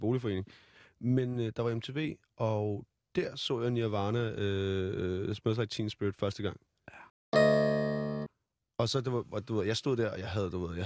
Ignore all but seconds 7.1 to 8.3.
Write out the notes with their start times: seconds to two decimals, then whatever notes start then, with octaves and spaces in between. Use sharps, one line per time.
7.33 D2 D#5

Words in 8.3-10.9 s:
Og så, det var, du ved, jeg stod der, og jeg havde, du ved, jeg